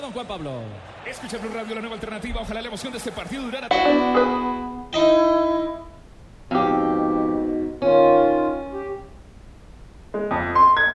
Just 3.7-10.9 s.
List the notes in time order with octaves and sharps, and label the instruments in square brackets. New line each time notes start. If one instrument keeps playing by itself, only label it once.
[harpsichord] E4 F#4 G5 [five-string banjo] F#5
[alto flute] B3 [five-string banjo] D4
[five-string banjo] G#4 B4
[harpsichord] D#4 D#5 G5 [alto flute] E4
[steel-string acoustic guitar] F2 G4 [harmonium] G#2 B2
[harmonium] D#3 F4 [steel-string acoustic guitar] C#4
[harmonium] G4
[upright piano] G#3
F2
C6
G#6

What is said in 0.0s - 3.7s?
don Juan Pablo. Escucha Blue Radio, la nueva alternativa. Ojalá la emoción de este partido durara